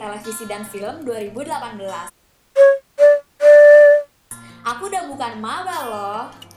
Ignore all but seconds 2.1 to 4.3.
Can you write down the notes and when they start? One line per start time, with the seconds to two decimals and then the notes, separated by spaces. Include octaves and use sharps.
2.57 C#5
3.00 D5
3.42 D5